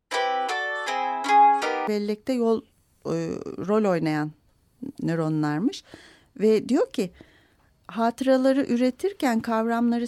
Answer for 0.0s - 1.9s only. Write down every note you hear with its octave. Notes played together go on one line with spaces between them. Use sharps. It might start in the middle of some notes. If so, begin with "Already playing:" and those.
C4 E4 G4 B4
F#4 A4 D5
C4 E4 G#4 C5
C#4 E4 G#4
B3 D#4 G4 A#4